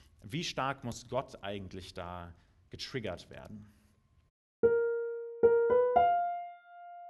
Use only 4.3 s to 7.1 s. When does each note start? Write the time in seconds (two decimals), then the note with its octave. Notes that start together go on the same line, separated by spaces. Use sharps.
4.63 A#4
5.43 A#4
5.70 B4
5.96 F5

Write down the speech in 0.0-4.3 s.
Wie stark muss Gott eigentlich da getriggert werden?